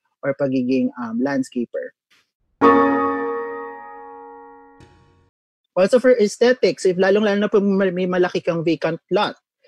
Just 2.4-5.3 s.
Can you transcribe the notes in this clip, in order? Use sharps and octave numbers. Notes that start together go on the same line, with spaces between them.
C#4 A#4 C#6 D#6 A6